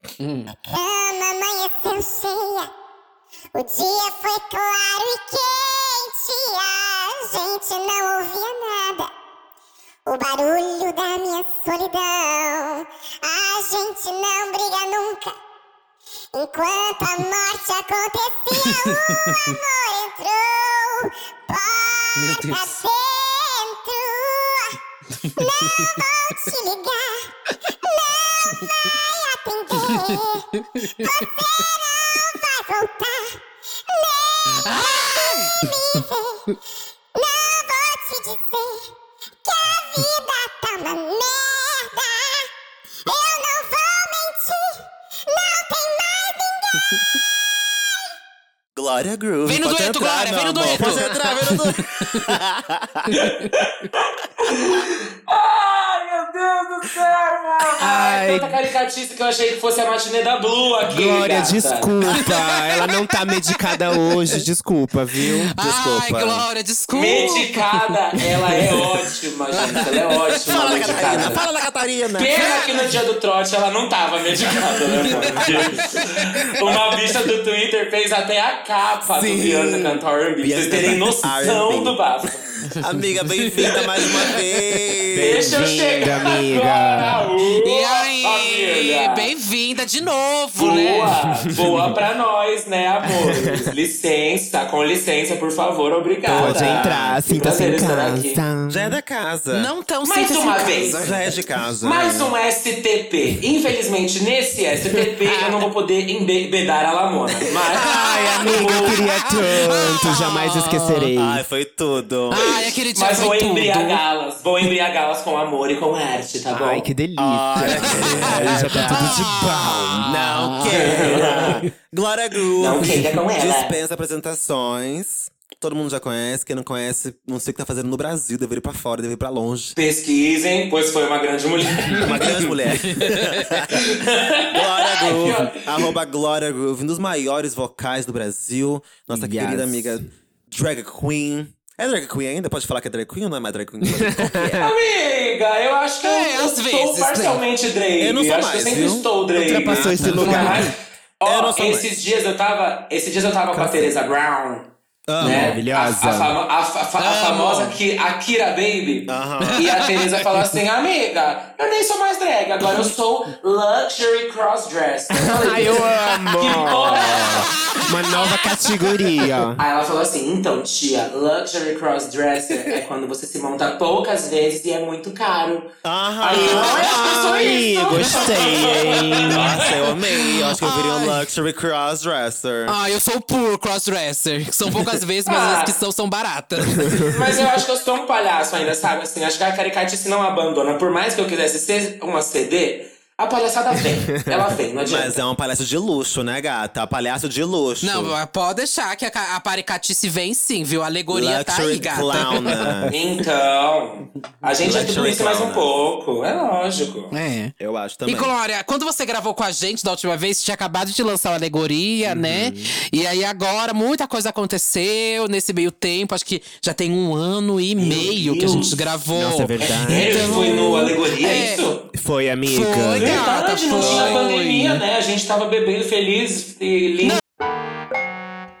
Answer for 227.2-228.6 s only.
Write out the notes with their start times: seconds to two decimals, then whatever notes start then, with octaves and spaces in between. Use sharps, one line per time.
227.40 D#3 A#3 G4 A4 F#5 B5
227.91 F#3 C5 G5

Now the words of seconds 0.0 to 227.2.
cama amanheceu cheia. O dia foi claro e quente. A gente não ouvia nada. O barulho da minha solidão. A gente não briga nunca. Enquanto a morte acontecia, o amor entrou. Porta dentro. Não vou te ligar. Não vai atender. Você não vai voltar. Nem me ver. Não vida tá uma merda. Eu não vou mentir. Não tem mais ninguém. Glória Groove. Vem no pode dueto, entrar, Glória, vem no dueto. Pode entrar, vem no dueto. Ai, meu Deus do céu, mano. Ai, Ai. tanta caricatice que eu achei que fosse a matinê da Blue aqui, Glória, gata. desculpa. Ela não tá medicada hoje, desculpa, viu? Ai, Desculpa. Glória, desculpa. Medicada, ela é ótima, gente. Ela é ótima Fala, Catarina. medicada. Fala, Catarina. Pena que no dia do trote ela não tava medicada, né? Porque Uma bicha do Twitter fez até a capa Sim. do Bianca cantar R&B. Pra vocês terem noção do bafo. Amiga, bem-vinda mais uma vez. Deixa eu chegar amiga. agora. E aí, bem-vinda de novo, né? Boa, boa pra nós, né, amores? licença, com licença, por favor, obrigada. Pode entrar, sinta-se em aqui. casa. Já é da casa. Não tão Mais simples uma em vez. casa. Já é de casa. Mais né? um STP. Infelizmente, nesse STP eu não vou poder embebedar a Lamona. Mas. Ai, amiga, eu queria tanto, jamais esquecerei. Ai, foi tudo. Ai, aquele dia Mas foi vou embriagá-las. Vou embriagá-las com amor e com arte, tá bom? Ai, que delícia. Olha Ai, já tá tudo de bom. Não queira. Glória Groove. Não queira com ela. Dispensa apresentações. Todo mundo já conhece. Quem não conhece, não sei o que tá fazendo no Brasil. Deveria ir pra fora, deveria ir pra longe. Pesquisem, pois foi uma grande mulher. Uma grande mulher. Glória Groove. arroba Glória Groove. Um dos maiores vocais do Brasil. Nossa Yes. querida amiga Drag Queen. É drag queen ainda? Pode falar que é drag queen ou não é mais drag queen? É? Amiga, eu acho que É, eu, às eu vezes, estou parcialmente drag. Eu não sou acho mais, que eu sempre viu? estou drag. Ultrapassou esse lugar. Mas, Eu ó, não sou esses dias eu tava. Esses dias eu tava com a Teresa Brown. Amo. né? maravilhosa. A, a famo- a fa- a Amo. famosa Ki- Akira Baby. Aham. E a Teresa falou assim: Amiga, eu nem sou mais drag, agora eu sou Luxury Crossdress. Eu falei, Ai, eu amo. Que porra é? Uma nova categoria. Aí ela falou assim: então, tia, luxury crossdresser é quando você se monta poucas vezes e é muito caro. Aham. Aí eu acho que sou Ai, isso. gostei, hein? Nossa, eu amei. Eu acho que eu viria um luxury crossdresser. Ah, eu sou o puro crossdresser. que São poucas vezes, mas Ah. as que são, são baratas. Mas eu acho que eu sou um palhaço ainda, sabe? Assim, acho que a caricatice não abandona. Por mais que eu quisesse ser uma CD, A palhaçada vem. Ela vem, não adianta. Mas é um palhaço de luxo, né, gata? Palhaço de luxo. Não, pode deixar que a, a paricatice vem sim, viu? A alegoria tá aí, Luxury gata. clown. né? Então, a gente é tudo Luxury isso mais um clown. pouco. É lógico. É. Eu acho também. E Glória, quando você gravou com a gente da última vez, você tinha acabado de lançar o Alegoria, né? E aí agora muita coisa aconteceu nesse meio tempo. Acho que já tem um ano e meio que a gente gravou. Nossa, é verdade. Sério? Então, Foi no Alegoria, é. é isso? Foi, amiga. Foi, gata, Verdade, não tinha pandemia, né? A gente tava bebendo feliz e lindas.